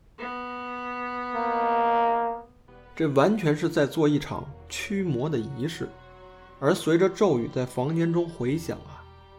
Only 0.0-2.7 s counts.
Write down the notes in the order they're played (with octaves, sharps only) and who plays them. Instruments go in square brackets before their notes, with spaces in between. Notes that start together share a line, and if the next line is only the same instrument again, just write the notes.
[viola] B3
[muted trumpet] A#3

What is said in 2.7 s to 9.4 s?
这完全是在做一场驱魔的仪式。而随着咒语在房间中回响啊，